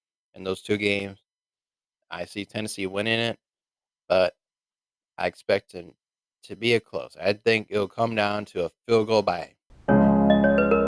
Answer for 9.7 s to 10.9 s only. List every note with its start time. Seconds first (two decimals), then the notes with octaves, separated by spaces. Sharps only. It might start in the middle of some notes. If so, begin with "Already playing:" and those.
9.88 C#2 C#3 F3 G#3 C#5
10.30 D#5
10.44 C#5
10.58 B4
10.71 A#4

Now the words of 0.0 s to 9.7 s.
in those two games, I see Tennessee winning it. But I expect to be a close. I think it'll come down to a field goal by